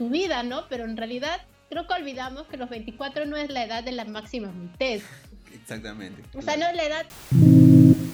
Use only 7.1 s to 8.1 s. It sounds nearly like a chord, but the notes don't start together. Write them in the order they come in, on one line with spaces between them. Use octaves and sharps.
C3 E3 A2 D#4 C4